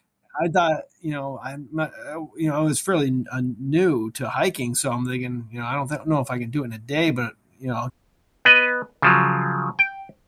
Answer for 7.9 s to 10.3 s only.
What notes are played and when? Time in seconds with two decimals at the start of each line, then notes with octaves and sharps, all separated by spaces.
8.45 B3 B4 D#5
9.02 C#3 F3 F#3
9.79 G5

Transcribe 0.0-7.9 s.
I thought, you know, I'm not, you know, I was fairly uh, new to hiking, so I'm thinking, you know, I don't th- know if I can do it in a day, but you know, I'll